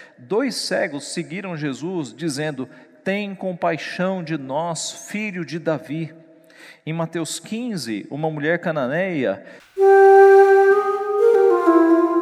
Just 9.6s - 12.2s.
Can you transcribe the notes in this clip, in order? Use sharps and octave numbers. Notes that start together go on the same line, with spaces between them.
G4
G#4
A#4
G4
F4
E4
F4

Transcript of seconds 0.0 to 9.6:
dois cegos seguiram Jesus, dizendo: tem compaixão de nós, filho de Davi. Em Mateus 15, uma mulher cananeia